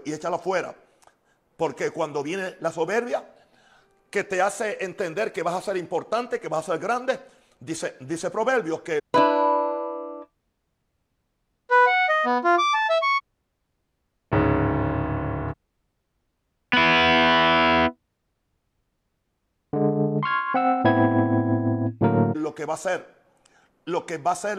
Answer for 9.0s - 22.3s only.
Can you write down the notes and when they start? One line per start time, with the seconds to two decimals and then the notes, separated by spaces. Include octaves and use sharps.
9.14 D4 E4 B4
11.71 B4
11.87 F#5
12.09 D#5
12.25 B3
12.44 F4
12.58 D6
12.74 A5
12.90 E5
13.02 C#6
14.32 D1 G#2 C#3
16.73 B3 E4
19.73 D3 G#3
20.23 C6 C#6 F6 G#6
20.54 C4 F#5 E6
20.84 A2 B3 C4 E4 G#6
22.01 A2 D3 F#3 A#3 A#4